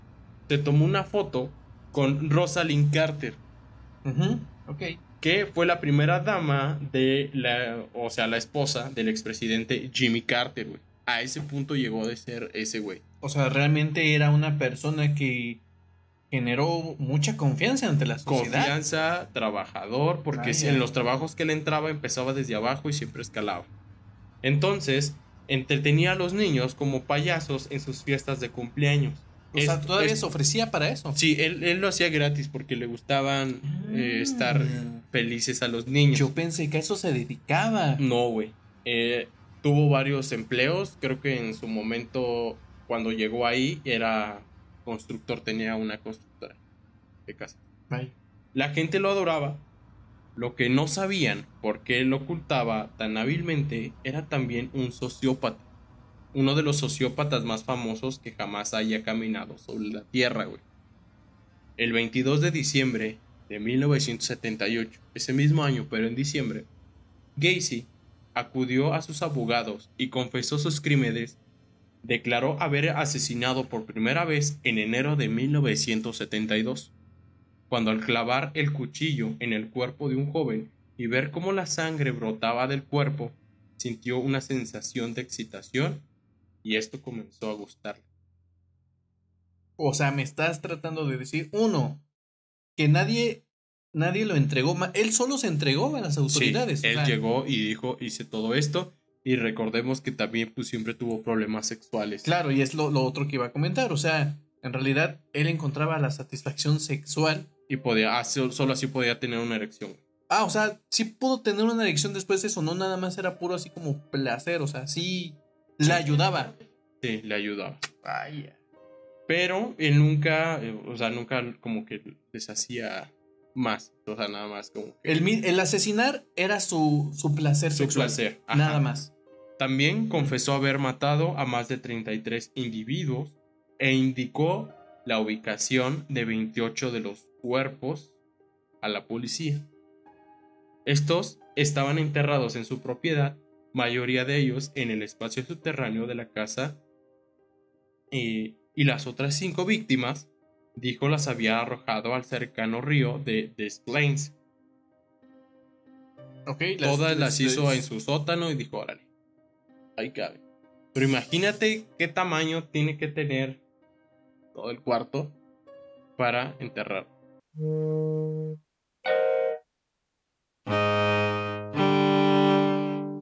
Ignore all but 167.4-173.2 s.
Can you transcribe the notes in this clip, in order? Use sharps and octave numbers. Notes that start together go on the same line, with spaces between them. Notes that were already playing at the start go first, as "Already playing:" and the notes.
D#3
A#4 C5 D#5 F#5
G#2 D#4
D3 G3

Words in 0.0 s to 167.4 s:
se tomó una foto con Rosalind Carter, Ok. que fue la primera dama de la... O sea, la esposa del expresidente Jimmy Carter, güey. A ese punto llegó de ser ese güey. O sea, realmente era una persona que generó mucha confianza ante la sociedad. Confianza, trabajador, porque en los trabajos que él entraba empezaba desde abajo y siempre escalaba. Entonces, entretenía a los niños como payasos en sus fiestas de cumpleaños. O sea, todavía es- se ofrecía para eso. Sí, él, él lo hacía gratis porque le gustaban eh, Mm. estar felices a los niños. Yo pensé que a eso se dedicaba. No, güey. Eh, tuvo varios empleos. Creo que en su momento, cuando llegó ahí, era constructor, tenía una constructora de casa. La gente lo adoraba. Lo que no sabían por qué lo ocultaba tan hábilmente era también un sociópata. Uno de los sociópatas más famosos que jamás haya caminado sobre la tierra, güey. El 22 de diciembre de 1978, ese mismo año, pero en diciembre, Gacy acudió a sus abogados y confesó sus crímenes. Declaró haber asesinado por primera vez en enero de 1972 cuando al clavar el cuchillo en el cuerpo de un joven y ver cómo la sangre brotaba del cuerpo, sintió una sensación de excitación y esto comenzó a gustarle. O sea, me estás tratando de decir, uno, que nadie, nadie lo entregó. Él solo se entregó a las autoridades. Sí, o él sea, llegó y dijo, hice todo esto y recordemos que también pues siempre tuvo problemas sexuales. Claro, y es lo, lo otro que iba a comentar. O sea, en realidad él encontraba la satisfacción sexual. Y podía, ah, so- solo así podía tener una erección. Ah, o sea, sí pudo tener una erección después de eso, no nada más era puro así como placer, o sea, sí le ayudaba. Sí, le ayudaba. Vaya. Pero él nunca, eh, o sea, nunca como que les hacía más. O sea, nada más como El, el asesinar era su, su placer su sexual. placer. Ajá. Nada más. También confesó haber matado a más de 33 individuos e indicó la ubicación de 28 de los cuerpos a la policía. Estos estaban enterrados en su propiedad mayoría de ellos en el espacio subterráneo de la casa. eh, y las otras cinco víctimas, dijo, las había arrojado al cercano río de Des Plains. Ok, Todas las hizo en su sótano y dijo, órale, ahí cabe. Pero imagínate qué tamaño tiene que tener todo el cuarto para enterrar